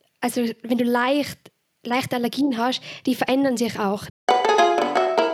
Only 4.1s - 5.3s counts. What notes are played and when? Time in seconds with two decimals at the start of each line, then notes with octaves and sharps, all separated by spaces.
4.29 B4 F#5
4.45 G#4 A4
4.58 F4 G#4
4.78 D3 B3
4.95 F#4 E5
5.18 E4 A#4